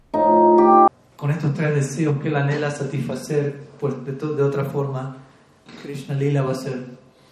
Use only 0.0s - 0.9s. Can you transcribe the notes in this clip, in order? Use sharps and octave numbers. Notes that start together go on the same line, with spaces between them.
A2 F3 D#4
G4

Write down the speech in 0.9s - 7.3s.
con estos tres deseos que él anhela satisfacer, pues de, de otra forma Krishna Lila va a ser